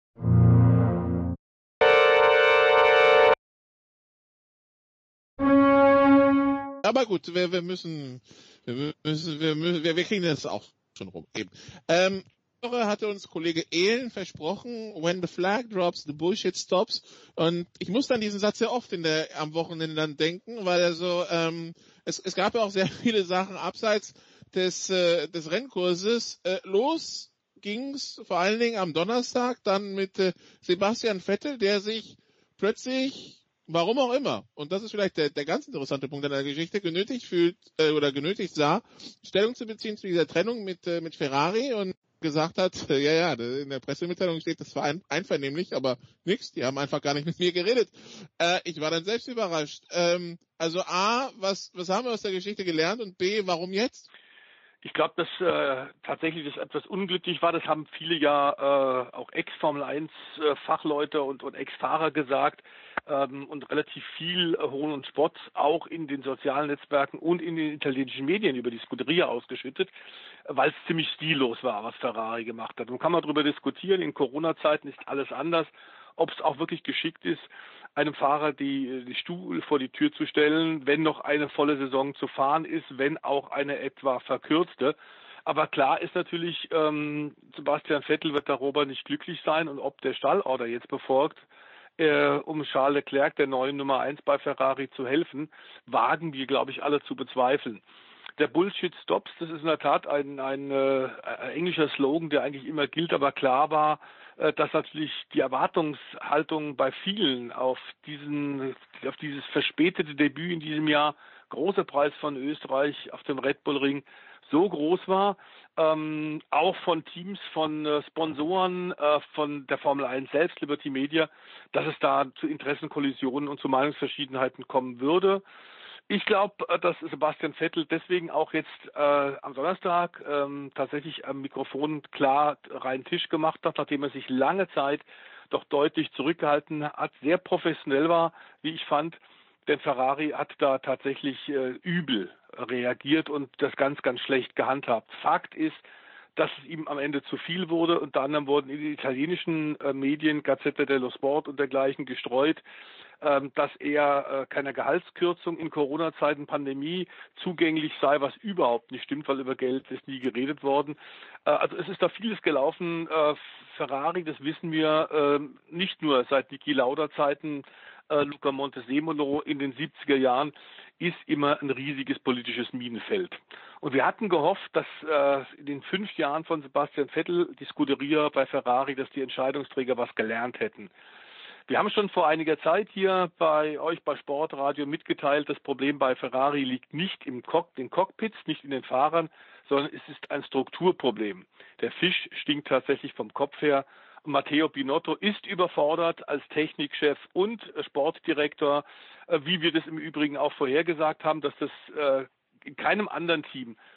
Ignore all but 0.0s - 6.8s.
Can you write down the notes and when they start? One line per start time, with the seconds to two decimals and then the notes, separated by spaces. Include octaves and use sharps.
0.19 F2 A#2
1.81 A4 A#4 C5 D5 F#5
5.44 C#4